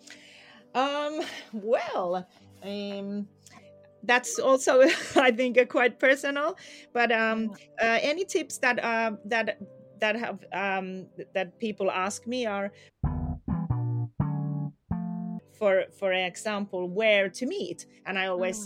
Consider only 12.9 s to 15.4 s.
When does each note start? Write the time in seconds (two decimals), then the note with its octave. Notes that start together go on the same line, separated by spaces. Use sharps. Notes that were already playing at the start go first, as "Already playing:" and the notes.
13.03 F#1 D#2 B3
13.48 E3 G3 G#3 B3
13.70 A#2 D4
14.20 D3 F#3 G#3 C#4
14.91 F3 A3